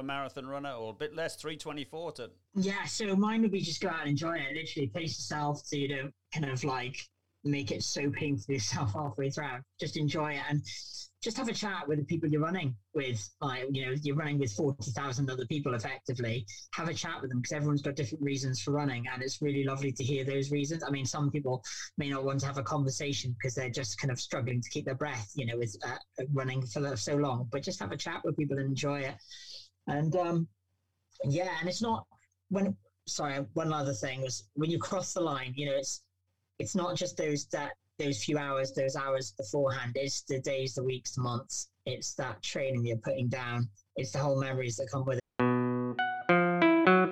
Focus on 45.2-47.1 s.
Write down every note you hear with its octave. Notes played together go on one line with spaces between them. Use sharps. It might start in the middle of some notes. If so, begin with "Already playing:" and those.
B2
F#5
F3
E4
F#3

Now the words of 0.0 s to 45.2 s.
marathon runner, or a bit less, three twenty four. To yeah, so mine would be just go out and enjoy it. Literally, pace yourself so you don't kind of like make it so painful for yourself halfway through. Just enjoy it and just have a chat with the people you're running with. Like, you know, you're running with 40,000 other people effectively. Have a chat with them because everyone's got different reasons for running. And it's really lovely to hear those reasons. I mean, some people may not want to have a conversation because they're just kind of struggling to keep their breath, you know, with uh, running for so long. But just have a chat with people and enjoy it. And um, yeah, and it's not when, sorry, one other thing was when you cross the line, you know, it's, it's not just those that those few hours, those hours beforehand. It's the days, the weeks, the months. It's that training you're putting down. It's the whole memories that come with